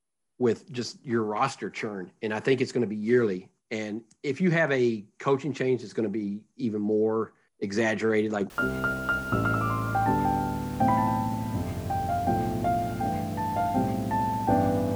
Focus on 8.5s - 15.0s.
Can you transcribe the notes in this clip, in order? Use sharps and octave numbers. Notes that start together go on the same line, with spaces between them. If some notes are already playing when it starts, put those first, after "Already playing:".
C2 C3 G3 F6
F6
F6
A1 A2 G3 E6
F6
E6
D6
C6
G5
D2 D3 G3 B3 D4 A5
G5
B1 A2 E3 A3 C4 G5
B5
A5
G5
G1 F2 C3
G5
F5
B1 A2 F3 A3 G5
F5
G2 E3 A3 G5
A5
F5
B1 A2 G3 C4 G5
A5
A1 G2 E3 B3 D4 G5